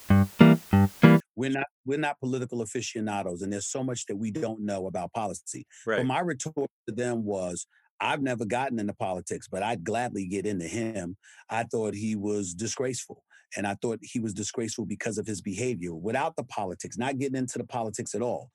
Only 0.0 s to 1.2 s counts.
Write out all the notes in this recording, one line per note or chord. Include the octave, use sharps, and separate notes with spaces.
G2
E3 G3 A#3
G2
E3 G3 A#3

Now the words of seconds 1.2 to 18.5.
we're not we're not political aficionados, and there's so much that we don't know about policy. Right. But my retort to them was, I've never gotten into politics, but I'd gladly get into him. I thought he was disgraceful. And I thought he was disgraceful because of his behavior without the politics, not getting into the politics at all.